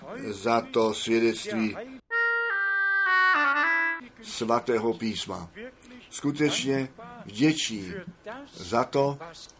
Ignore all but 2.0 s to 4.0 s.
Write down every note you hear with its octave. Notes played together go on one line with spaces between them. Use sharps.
A#4
G4
F#4
D4
C#4
D4
E4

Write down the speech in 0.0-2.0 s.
za to svědectví